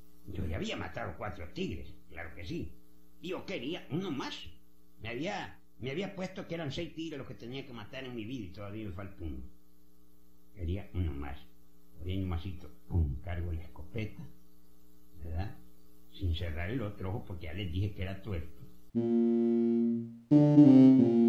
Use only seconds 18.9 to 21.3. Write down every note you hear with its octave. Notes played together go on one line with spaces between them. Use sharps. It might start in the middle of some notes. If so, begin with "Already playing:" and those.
A#2
D3
D3
C3
A#2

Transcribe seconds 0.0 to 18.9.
Yo ya había matado cuatro tigres, claro que sí. Yo quería uno más. Me había, me había puesto que eran seis tigres los que tenía que matar en mi vida y todavía me falta uno. Quería uno más. Oye, un masito, pum, cargo la escopeta, ¿verdad? Sin cerrar el otro ojo porque ya les dije que era tuerto.